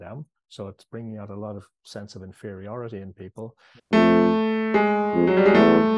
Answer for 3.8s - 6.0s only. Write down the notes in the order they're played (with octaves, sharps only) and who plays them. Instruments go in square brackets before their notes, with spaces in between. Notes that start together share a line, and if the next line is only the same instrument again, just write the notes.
[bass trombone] F2 [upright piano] A3
[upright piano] G#3
[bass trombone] F2
[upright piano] F#3
G3
G#3
[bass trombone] E2 [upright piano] A3